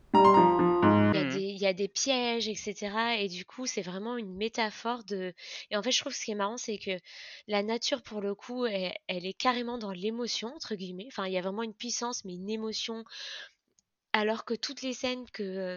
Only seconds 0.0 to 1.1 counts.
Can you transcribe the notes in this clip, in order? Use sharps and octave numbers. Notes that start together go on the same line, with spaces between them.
G3 A#5
C6
F3 A#5
F3
G#2